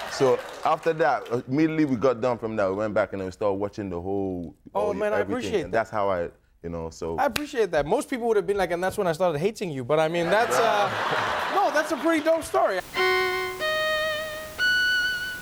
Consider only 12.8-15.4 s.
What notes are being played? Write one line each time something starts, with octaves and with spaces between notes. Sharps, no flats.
F#4 C6
D#5
F#6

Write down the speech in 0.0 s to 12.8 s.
So after that, immediately we got done from that. We went back and then we started watching the whole. Oh, man, I appreciate And that's how I, you know, so. I appreciate that. Most people would have been like, and that's when I started hating you. But I mean, that's uh, no, that's a pretty dope story.